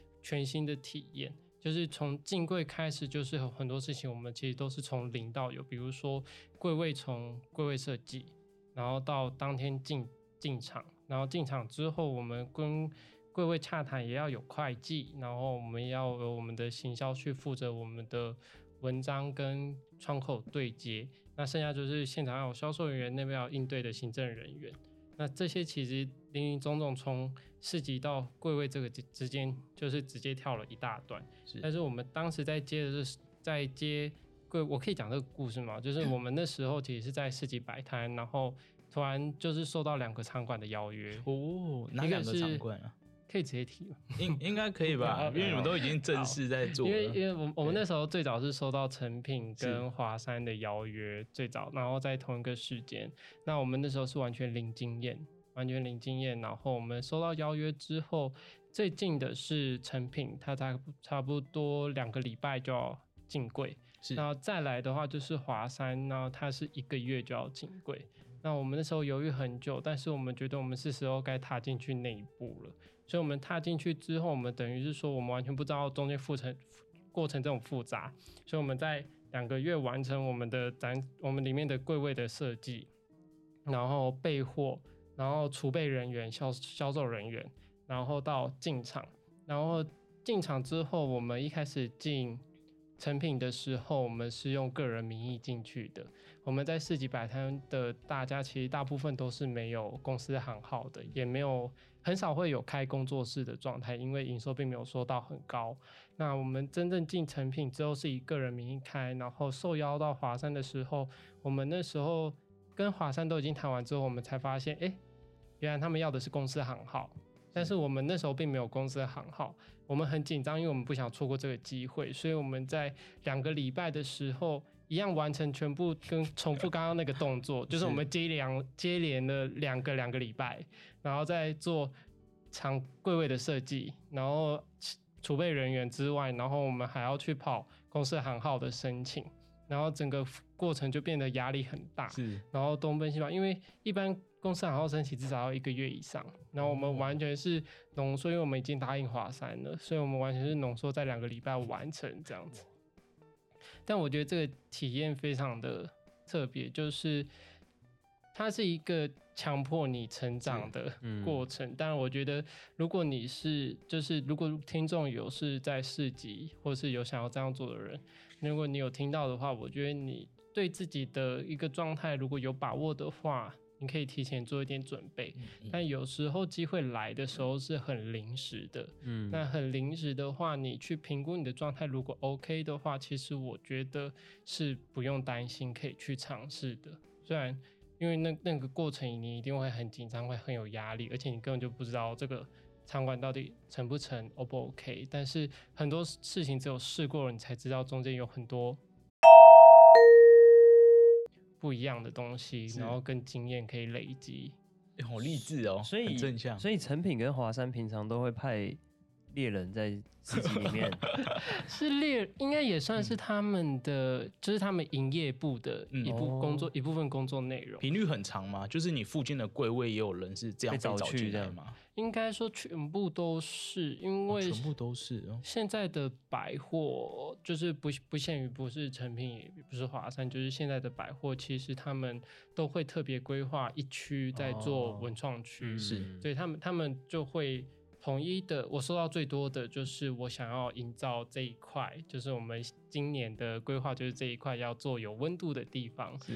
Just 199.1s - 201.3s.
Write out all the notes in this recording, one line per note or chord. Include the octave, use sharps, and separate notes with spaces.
E5 F5 G5 A#5
A#4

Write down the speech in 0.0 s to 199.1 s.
全新的体验。就是从进柜开始，就是有很多事情，我们其实都是从零到有。比如说柜位从柜位设计，然后到当天进进场，然后进场之后，我们跟柜位洽谈也要有会计，然后我们要有我们的行销去负责我们的文章跟窗口对接，那剩下就是现场还有销售人员那边要应对的行政人员。那这些其实林林总总从市集到柜位这个之之间，就是直接跳了一大段。是但是我们当时在接的是在接柜，我可以讲这个故事吗？就是我们那时候其实是在市集摆摊，然后突然就是受到两个场馆的邀约，哦，哪两个是场馆啊？可以直接提吗？应应该可以吧？好 因为你们都已经正式在做因为。因为我我们那时候最早是收到成品跟华山的邀约，最早，然后在同一个时间，那我们那时候是完全零经验，完全零经验。然后我们收到邀约之后，最近的是成品，它差不差不多两个礼拜就要进柜，是然后再来的话就是华山，然后它是一个月就要进柜。那我们那时候犹豫很久，但是我们觉得我们是时候该踏进去那一步了。所以我们踏进去之后，我们等于是说，我们完全不知道中间复程过程这种复杂，所以我们在两个月完成我们的展，我们里面的柜位的设计，然后备货，然后储备人员、销销售人员，然后到进场，然后进场之后，我们一开始进成品的时候，我们是用个人名义进去的。我们在市集摆摊的大家，其实大部分都是没有公司行号的，也没有很少会有开工作室的状态，因为营收并没有说到很高。那我们真正进成品之后，是以个人名义开，然后受邀到华山的时候，我们那时候跟华山都已经谈完之后，我们才发现，哎，原来他们要的是公司行号。但是我们那时候并没有公司的行号，我们很紧张，因为我们不想错过这个机会，所以我们在两个礼拜的时候，一样完成全部跟重复刚刚那个动作，就是我们接连接连了两个两个礼拜，然后再做场柜位的设计，然后储备人员之外，然后我们还要去跑公司行号的申请，然后整个过程就变得压力很大。是然后东奔西跑，因为一般公司行号申请至少要一个月以上，然后我们完全是浓缩，因为我们已经答应华山了，所以我们完全是浓缩在两个礼拜完成这样子。但我觉得这个体验非常的特别，就是它是一个强迫你成长的嗯过程。当然，我觉得如果你是就是如果听众有是在市集，或是有想要这样做的人，如果你有听到的话，我觉得你对自己的一个状态如果有把握的话，你可以提前做一点准备。但有时候机会来的时候是很临时的，嗯，那很临时的话，你去评估你的状态，如果 OK 的话，其实我觉得 是不用担心，可以去尝试的。虽然因为那那个过程你一定会很紧张，会很有压力，而且你根本就不知道这个 场馆到底成不成，O 不 OK。但是很多事情只有试过了，你才知道中间有很多